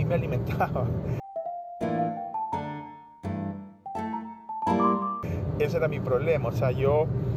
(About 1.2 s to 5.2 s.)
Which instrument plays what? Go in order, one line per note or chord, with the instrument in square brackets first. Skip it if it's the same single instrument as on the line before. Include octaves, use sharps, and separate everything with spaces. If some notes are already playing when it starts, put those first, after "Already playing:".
Already playing: [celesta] G5
E5
F5
[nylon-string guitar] A2 E3 A#3 D4 F4 [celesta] E5
[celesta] F5
G5
A5
[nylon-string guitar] D3 A3 D4 [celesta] A#5
[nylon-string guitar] G2 E3 A3
[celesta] G5
[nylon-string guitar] A3 E4 A4 E5 [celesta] A5
[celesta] A#5
A5
A5
[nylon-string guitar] A2 G3 A#3 E4 [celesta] A#5
[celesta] D6
C6
D6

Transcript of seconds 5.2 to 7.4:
Ese era mi problema, o sea, yo,